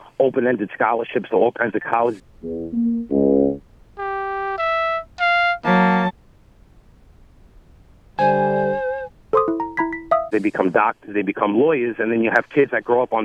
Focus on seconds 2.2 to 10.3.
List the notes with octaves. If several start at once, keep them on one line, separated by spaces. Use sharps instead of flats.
E2
A#3
C#2
G4
E5
F5
F#3 A#3 A5
D3 G3 C5 G#5
A4 C5 C6 D6 D#6
E4
A#5
E4 A#5 B5 G#6 B6
B6
E5 F5 D#6 E6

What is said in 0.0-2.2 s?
open-ended scholarships to all kinds of colleges.